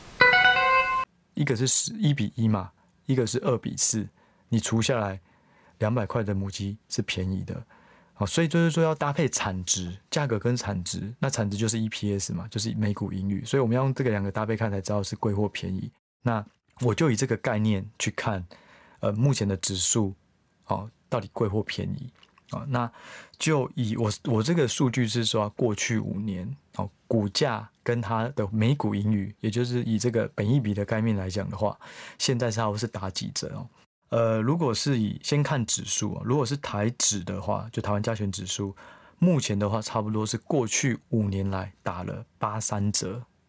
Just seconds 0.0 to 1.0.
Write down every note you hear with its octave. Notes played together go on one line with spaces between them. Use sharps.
B4
F#5
F#5
C5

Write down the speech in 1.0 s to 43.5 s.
一个是十一比一嘛，一个是二比四，你除下来，两百块的母鸡是便宜的，好，所以就是说要搭配产值，价格跟产值，那产值就是 EPS 嘛，就是每股盈余，所以我们要用这个两个搭配看才知道是贵或便宜。那我就以这个概念去看，呃，目前的指数，哦，到底贵或便宜。啊，那就以我我这个数据是说，过去五年哦，股价跟它的每股盈余，也就是以这个本益比的概念来讲的话，现在差不多是打几折哦？呃，如果是以先看指数啊，如果是台指的话，就台湾加权指数，目前的话差不多是过去五年来打了八三折。